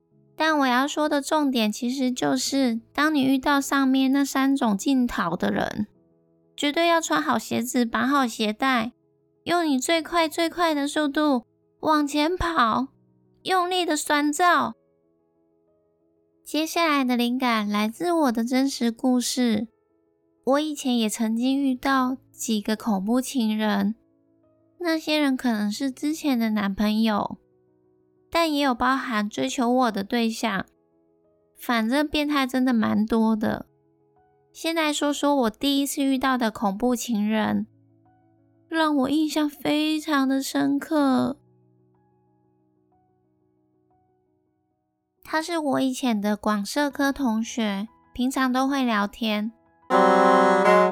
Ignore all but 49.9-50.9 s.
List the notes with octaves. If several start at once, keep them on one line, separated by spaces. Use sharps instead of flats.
F#3 G3 C4
F#3 G#3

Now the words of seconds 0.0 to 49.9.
但我要说的重点，其实就是，当你遇到上面那三种劲逃的人，绝对要穿好鞋子，绑好鞋带，用你最快最快的速度往前跑，用力的酸造。接下来的灵感来自我的真实故事。我以前也曾经遇到几个恐怖情人，那些人可能是之前的男朋友，但也有包含追求我的对象。反正变态真的蛮多的。先来说说我第一次遇到的恐怖情人，让我印象非常的深刻。他是我以前的广社科同学，平常都会聊天。